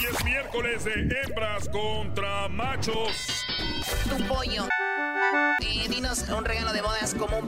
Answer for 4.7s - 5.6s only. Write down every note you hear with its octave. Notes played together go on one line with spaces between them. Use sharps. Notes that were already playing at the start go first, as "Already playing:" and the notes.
Already playing: F#5 A5
G4
D4
G4
B5
D4 F#5 A5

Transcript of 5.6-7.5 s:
eh, dinos un regalo de bodas común